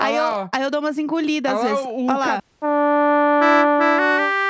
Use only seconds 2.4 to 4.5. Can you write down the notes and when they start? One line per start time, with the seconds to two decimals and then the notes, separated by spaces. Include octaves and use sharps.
2.64 D4
3.41 E4
3.80 E4
3.99 F#4
4.18 G4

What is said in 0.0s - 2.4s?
Aí lá, eu, ó. aí eu dou umas engolidas às Olha lá, vezes. o- o Olha lá.